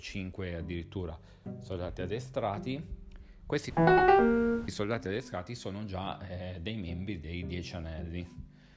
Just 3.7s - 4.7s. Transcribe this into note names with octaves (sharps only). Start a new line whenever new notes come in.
E3
F#4
F#4
G4
A#3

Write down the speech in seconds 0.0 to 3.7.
5 addirittura soldati addestrati. Questi